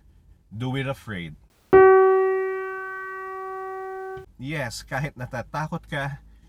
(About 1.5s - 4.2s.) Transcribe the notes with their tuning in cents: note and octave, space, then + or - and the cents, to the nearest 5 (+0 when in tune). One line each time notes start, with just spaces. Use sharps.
F#4 +45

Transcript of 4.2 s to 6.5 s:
Yes, kahit natatakot ka,